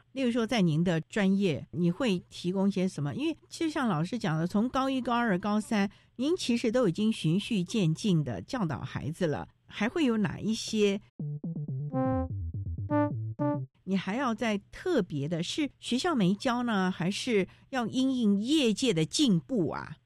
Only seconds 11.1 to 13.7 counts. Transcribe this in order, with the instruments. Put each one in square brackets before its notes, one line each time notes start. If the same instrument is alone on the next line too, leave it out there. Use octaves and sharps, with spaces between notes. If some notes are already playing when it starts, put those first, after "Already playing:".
[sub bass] D3
E3
D3
C3
D3
[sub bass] C3 [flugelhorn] C4
[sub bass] A2
G2
E2
G2
E2
G2
E2
G2
[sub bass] A2 [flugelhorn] D4
[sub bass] C3
A2
[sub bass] C3 [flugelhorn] D4
[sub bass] C3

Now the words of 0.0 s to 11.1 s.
例如说，在您的专业，你会提供些什么？因为其实像老师讲的，从高一、高二、高三，您其实都已经循序渐进的教导孩子了。还会有哪一些？